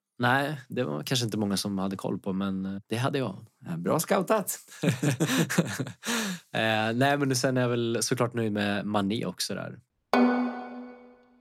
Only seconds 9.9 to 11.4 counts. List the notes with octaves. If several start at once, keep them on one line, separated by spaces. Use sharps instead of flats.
B3